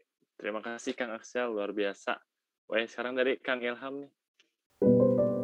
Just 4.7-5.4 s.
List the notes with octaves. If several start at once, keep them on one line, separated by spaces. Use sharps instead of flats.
B2 G3 B4
C5
D5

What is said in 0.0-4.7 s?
terima kasih Kang Axel, luar biasa. Wah, sekarang dari Kang Ilham nih.